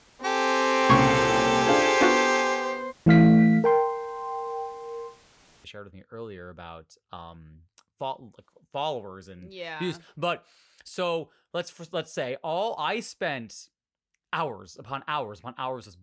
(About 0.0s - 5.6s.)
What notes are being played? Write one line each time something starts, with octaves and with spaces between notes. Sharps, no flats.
C4 G4 A4 G#5
C2 A#2 C#3 C#4 C#6 G#6
D4 F4 G#4 C5
B3 D4 F4 F#4
E3 A3 F5 B6
A#4 G5 C6